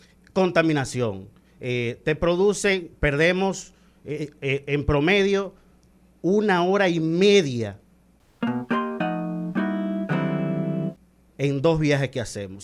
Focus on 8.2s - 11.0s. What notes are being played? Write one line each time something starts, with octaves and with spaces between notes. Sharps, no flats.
B2 A#3
A#3 G4 A#4 D#5 B5 C6
F3 A3 D#4 D#5 F#5
G3 A#3 D#4 E4 F#4
D3 D#3 F#3 G3 C4 E4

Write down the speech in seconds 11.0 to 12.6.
en dos viajes que hacemos.